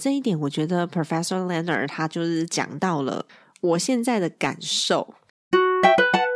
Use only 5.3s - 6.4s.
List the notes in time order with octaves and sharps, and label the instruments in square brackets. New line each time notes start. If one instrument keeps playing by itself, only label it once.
[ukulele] F#4
E5 G5
B4
F#5 A5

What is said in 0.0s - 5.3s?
这一点，我觉得 Professor Leonard 他就是讲到了。我现在的感受，